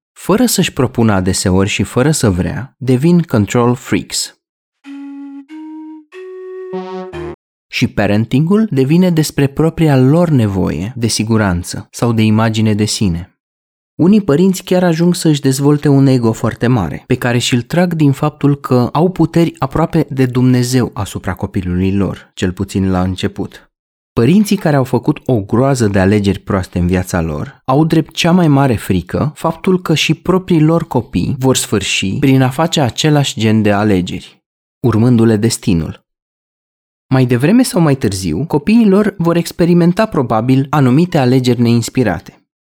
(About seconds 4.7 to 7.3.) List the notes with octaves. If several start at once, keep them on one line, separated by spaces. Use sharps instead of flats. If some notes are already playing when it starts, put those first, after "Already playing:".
C#4
D#4
F#4
F#3
D#2 F4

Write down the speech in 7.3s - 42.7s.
Și parentingul devine despre propria lor nevoie de siguranță sau de imagine de sine. Unii părinți chiar ajung să-și dezvolte un ego foarte mare, pe care și-l trag din faptul că au puteri aproape de Dumnezeu asupra copilului lor, cel puțin la început. Părinții care au făcut o groază de alegeri proaste în viața lor au drept cea mai mare frică faptul că și proprii lor copii vor sfârși prin a face același gen de alegeri, urmându-le destinul. Mai devreme sau mai târziu, copiii lor vor experimenta probabil anumite alegeri neinspirate.